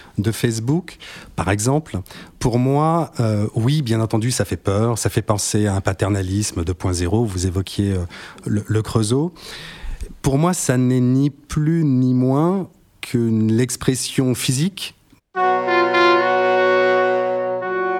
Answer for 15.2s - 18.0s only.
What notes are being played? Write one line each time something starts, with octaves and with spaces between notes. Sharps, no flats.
B2 F#3 F#4
F4
F4
F#4
A#2 F#3 F#4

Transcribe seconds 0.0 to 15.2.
de Facebook par exemple, pour moi, euh, oui, bien entendu, ça fait peur, ça fait penser à un paternalisme 2.0. Vous évoquiez euh, le, le Creusot. Pour moi, ça n'est ni plus ni moins que l'expression physique